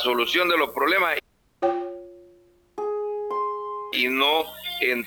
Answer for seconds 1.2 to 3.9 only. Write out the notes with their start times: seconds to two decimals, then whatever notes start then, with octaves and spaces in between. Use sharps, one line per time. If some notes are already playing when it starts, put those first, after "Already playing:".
1.62 F4 C#5 G5
2.78 G#4
3.30 C6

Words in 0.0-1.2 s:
solución de los problemas